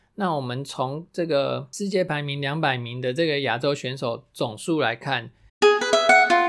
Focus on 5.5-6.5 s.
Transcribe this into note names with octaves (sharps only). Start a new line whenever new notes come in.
G#4
B4
E5
F#5
F4